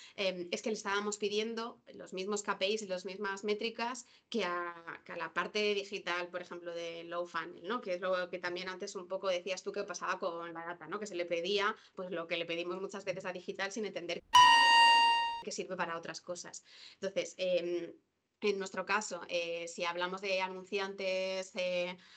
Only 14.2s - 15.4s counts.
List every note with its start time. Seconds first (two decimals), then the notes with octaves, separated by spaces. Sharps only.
14.35 A#5 B5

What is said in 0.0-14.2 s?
eh, es que le estábamos pidiendo los mismos KPIs y las mismas métricas que a, la parte digital, por ejemplo, de low funnel, ¿no? que es lo que también antes un poco decías tú que pasaba con la data, ¿no? que se le pedía pues lo que le pedimos muchas veces a digital sin entender